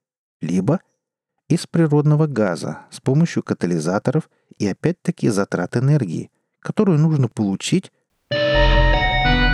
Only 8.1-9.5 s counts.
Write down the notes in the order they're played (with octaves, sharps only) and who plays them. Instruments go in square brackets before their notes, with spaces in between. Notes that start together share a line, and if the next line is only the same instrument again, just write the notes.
[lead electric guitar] C2 D5 [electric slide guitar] C3 D#4 A4
[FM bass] F1 [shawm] A#5
[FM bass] D1 [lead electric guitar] F#5
[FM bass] E1 [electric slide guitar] D#3 B3 D4 [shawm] B4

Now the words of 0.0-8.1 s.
Либо из природного газа с помощью катализаторов и опять-таки затрат энергии, которую нужно получить,